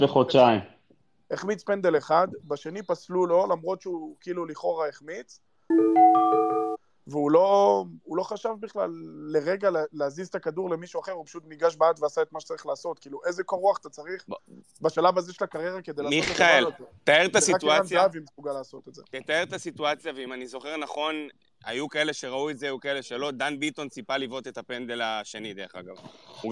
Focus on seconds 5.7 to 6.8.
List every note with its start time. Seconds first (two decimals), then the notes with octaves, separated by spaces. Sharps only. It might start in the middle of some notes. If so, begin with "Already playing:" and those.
Already playing: E4
5.78 A4
5.96 F#5
6.15 D6
6.32 A4
6.50 A4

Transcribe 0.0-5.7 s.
בחודשיים. החמיץ פנדל אחד, בשני פסלו לו, למרות שהוא כאילו לכאורה החמיץ,